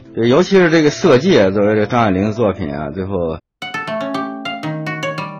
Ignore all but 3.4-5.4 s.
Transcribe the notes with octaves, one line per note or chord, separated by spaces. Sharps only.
F#5
A4
A3
C#4
G4
F5
D#3
F#4
C#5
G3